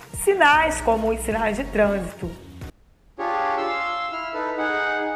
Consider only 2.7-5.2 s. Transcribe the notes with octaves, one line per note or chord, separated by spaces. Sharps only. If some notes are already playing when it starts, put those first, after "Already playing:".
D4 F4 G4 G#4 C#5
F5 C6 E6
E4 F6
D#4 A4 B4
D#4 G#4 F#5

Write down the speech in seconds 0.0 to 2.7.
sinais como os sinais de trânsito.